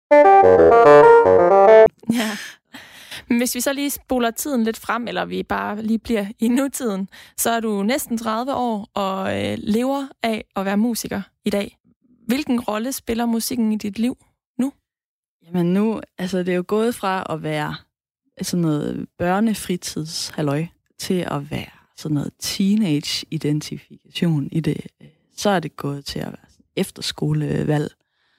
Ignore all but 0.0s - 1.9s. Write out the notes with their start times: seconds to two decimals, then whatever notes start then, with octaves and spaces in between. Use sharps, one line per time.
0.11 D4
0.24 G4
0.43 F#2
0.58 E2
0.71 A#3
0.85 D3
1.03 A#4
1.25 F#2
1.38 F3
1.50 G3
1.67 A3